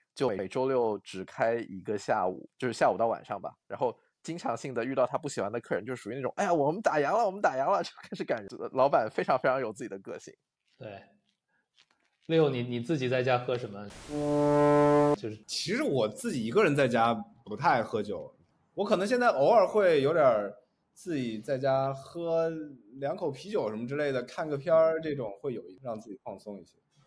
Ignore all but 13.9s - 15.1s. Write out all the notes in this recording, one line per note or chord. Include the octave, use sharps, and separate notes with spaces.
D3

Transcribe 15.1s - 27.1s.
就是其实我自己一个人在家不太爱喝酒，我可能现在偶尔会有点儿自己在家喝两口啤酒什么之类的，看个片儿这种会有一让自己放松一些，